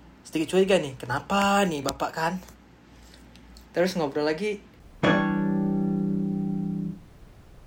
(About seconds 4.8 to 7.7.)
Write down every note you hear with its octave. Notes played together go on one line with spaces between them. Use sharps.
E3 G3 D4 C#5